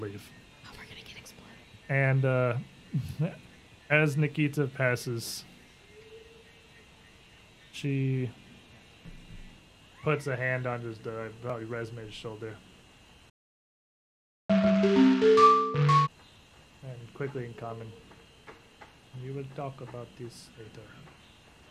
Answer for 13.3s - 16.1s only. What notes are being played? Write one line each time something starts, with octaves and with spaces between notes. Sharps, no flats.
G3
G3
G4
C4
A4
D6
D3
C#6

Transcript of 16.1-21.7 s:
and quickly in common, we will talk about this later.